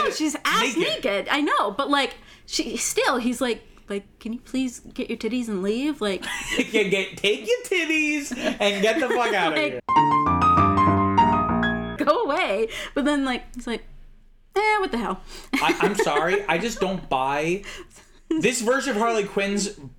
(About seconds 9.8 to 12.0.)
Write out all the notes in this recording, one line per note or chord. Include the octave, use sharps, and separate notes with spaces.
C6
D3 A#5
C6
F2 D6
D#6
G2 D6
C6
G2
C6
A#1 A#5
D#6
A#1
G#6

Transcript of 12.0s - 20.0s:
like go away. But then like, he's like, eh, what the hell? I, I'm sorry, I just don't buy. This version of Harley Quinn's